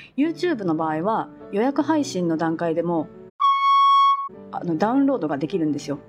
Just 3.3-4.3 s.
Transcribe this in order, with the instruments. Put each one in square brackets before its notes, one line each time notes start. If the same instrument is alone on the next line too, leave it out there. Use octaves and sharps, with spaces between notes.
[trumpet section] C#6